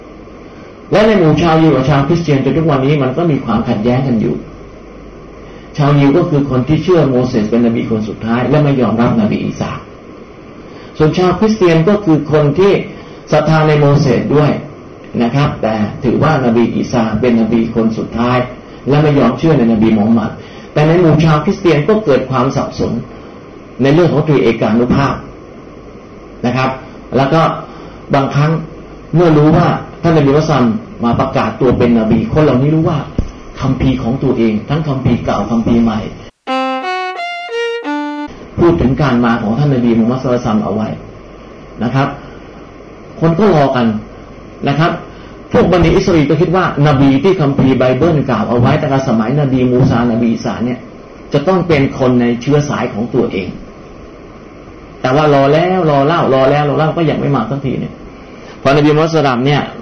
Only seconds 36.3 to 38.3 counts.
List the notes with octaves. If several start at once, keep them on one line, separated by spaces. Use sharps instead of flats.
C4
F#4
F5
A#4
D4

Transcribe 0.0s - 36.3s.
และในหมู่ชาวยิวกับชาวคริสเตียนจนทุกวันนี้มันก็มีความขัดแย้งกันอยู่ชาวยิวก็คือคนที่เชื่อโมเสสเป็นนบีคนสุดท้าย และไม่ยอมรับนบีอีสาส่วนชาวคริสเตียนก็คือคนที่ศรัทธาในโมเสสด้วยนะครับ แต่ถือว่านบีอีสาเป็นนบีคนสุดท้ายและไม่ยอมเชื่อในนบีมูฮัมมัดแต่ในหมู่ชาวคริสเตียนก็เกิดความสับสนในเรื่องของตรีเอกานุภาพนะครับแล้วก็บางครั้งเมื่อรู้ว่าท่านนบีมุซัมมาประกาศตัวเป็นนบี คนเหล่านี้รู้ว่าคำพีของตัวเอง ทั้งคำพีเก่าคำพีใหม่